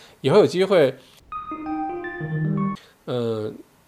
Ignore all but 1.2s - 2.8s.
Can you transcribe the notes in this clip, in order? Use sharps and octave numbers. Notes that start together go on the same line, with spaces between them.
D#6
D#4
G5
F4
A6
D#3
D#3
G3
C#6